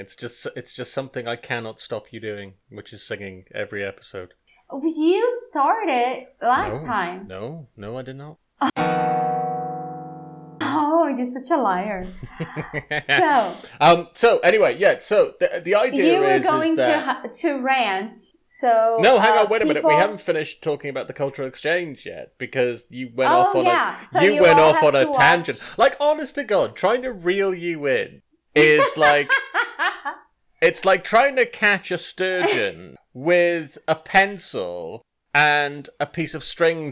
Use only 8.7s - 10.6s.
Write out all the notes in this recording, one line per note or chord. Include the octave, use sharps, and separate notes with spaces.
F2 D#3 B3 F#4 D#5 A5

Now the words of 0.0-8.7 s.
It's just it's just something I cannot stop you doing, which is singing every episode. You started last no, time. No, no, I did not.